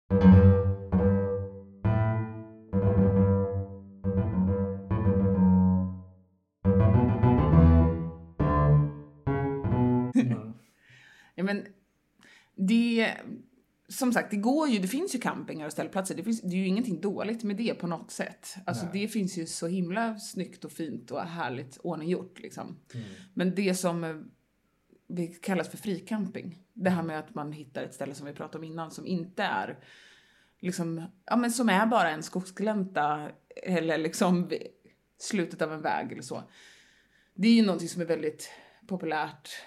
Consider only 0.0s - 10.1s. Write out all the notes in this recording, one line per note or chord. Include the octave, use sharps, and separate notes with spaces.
G2
F#2
G2
F#2
G2
A2
G2
A2
G2
F#2
G2
G2
G2
A2
F#2
G2
A2
G2
G2
F#2
G2
A2
B2
A2
B2
D2 D3
E2 E3
D2 D3
C#3
A2
B2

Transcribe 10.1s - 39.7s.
Mm. ja, men det, som sagt, det går ju, det finns ju campingar och ställplatser. Det, finns, det är ju ingenting dåligt med det på något sätt. Alltså Nej. det finns ju så himla snyggt och fint och härligt ordninggjort liksom. Mm. Men det som vi kallas för fricamping, det här med att man hittar ett ställe som vi pratade om innan som inte är liksom, ja men som är bara en skogsglänta eller liksom slutet av en väg eller så. Det är ju någonting som är väldigt populärt